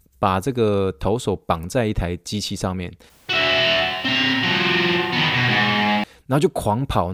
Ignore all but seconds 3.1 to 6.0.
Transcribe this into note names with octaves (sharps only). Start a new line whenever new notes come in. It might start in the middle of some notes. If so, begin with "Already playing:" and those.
F#4 E5
C4 A#5
F3 F#4
D#3 B3
B2
G#2